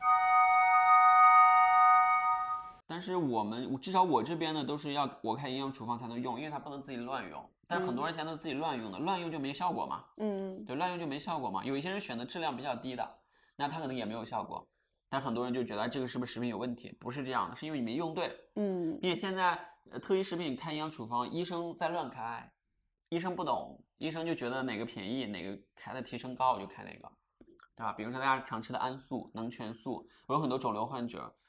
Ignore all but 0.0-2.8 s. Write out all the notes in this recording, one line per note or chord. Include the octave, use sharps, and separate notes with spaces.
F#5 A#5 D#6